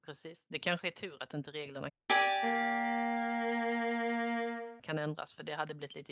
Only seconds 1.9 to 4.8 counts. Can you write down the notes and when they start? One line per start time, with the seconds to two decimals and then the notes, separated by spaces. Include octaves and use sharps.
2.10 G4 D5 G#5
2.43 A#3